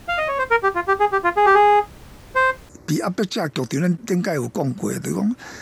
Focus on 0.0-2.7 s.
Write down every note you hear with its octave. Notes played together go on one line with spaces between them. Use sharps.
F5
D#5
C#5
C5
A#4
G4
F4
G4
G#4
G4
F4
G#4
G4
G#4
C5